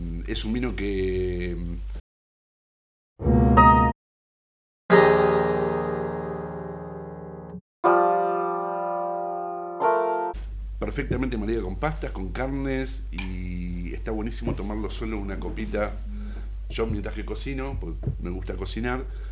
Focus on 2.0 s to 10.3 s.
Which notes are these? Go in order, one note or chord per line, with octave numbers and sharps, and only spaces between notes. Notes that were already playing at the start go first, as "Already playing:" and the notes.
C#2 B2 A#3
D#5 A#5 D#6
A#1 D#2 G4 G#4 D#5 A#5
F3 G3 F4
A3 A#4 A5 C6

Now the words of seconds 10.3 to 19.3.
perfectamente marida con pastas, con carnes y está buenísimo tomarlo solo una copita. Yo mientras que cocino, pues me gusta cocinar,